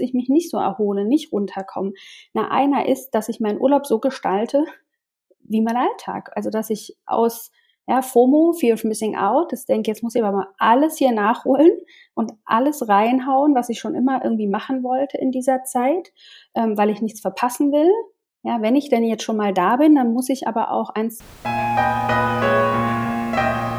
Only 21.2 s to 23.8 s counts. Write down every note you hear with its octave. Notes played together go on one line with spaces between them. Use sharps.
A#2 E5 G#5
B3 D#5 G5
A#2 B4 D#5
G#3 C#5 E5
A#2
A#2
E5
A#2 D#5 G5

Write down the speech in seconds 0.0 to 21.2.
ich mich nicht so erhole, nicht runterkomme? Na, einer ist, dass ich meinen Urlaub so gestalte wie mein Alltag. Also, dass ich aus Ja, FOMO, Fear of Missing Out, das denke, jetzt muss ich aber mal alles hier nachholen und alles reinhauen, was ich schon immer irgendwie machen wollte in dieser Zeit, ähm, weil ich nichts verpassen will. Ja, wenn ich denn jetzt schon mal da bin, dann muss ich aber auch eins,